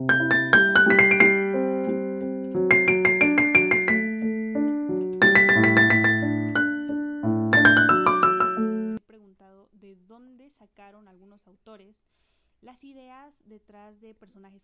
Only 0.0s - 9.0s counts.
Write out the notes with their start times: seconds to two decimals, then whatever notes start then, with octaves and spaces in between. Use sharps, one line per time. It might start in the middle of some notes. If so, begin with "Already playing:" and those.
Already playing: C3
0.09 G6
0.20 E4
0.31 A6
0.53 G3 G6
0.76 F#6
0.86 G3 B6
0.99 C7
1.11 D7
1.20 G3 C7
1.54 C4
1.87 G3
2.21 C4
2.55 F#3
2.71 C7
2.88 F#3 D7
3.05 C7
3.21 D4 D7
3.38 C7
3.55 F#3 D7
3.71 C7
3.88 A3 B6
4.22 A3
4.55 D4
4.89 F#3
5.22 G3 A6
5.35 B6
5.49 A6
5.55 A2
5.64 B6
5.77 A6
5.89 A2 B6
6.04 A6
6.22 D4
6.55 D4 F#6
6.89 D4
7.23 A2
7.53 D4 A6
7.65 G6
7.77 F#6
7.89 F#3 E6
8.06 D6
8.23 F#3 E6
8.40 E6
8.57 A3